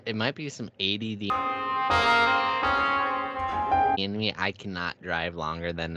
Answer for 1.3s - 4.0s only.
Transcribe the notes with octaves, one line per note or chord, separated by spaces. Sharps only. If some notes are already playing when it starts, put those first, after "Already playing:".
Already playing: C4 D#6
A#3 D#6
C4
C#4 D#6
C4
C4
G#5
G5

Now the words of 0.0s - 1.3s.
it might be some ADD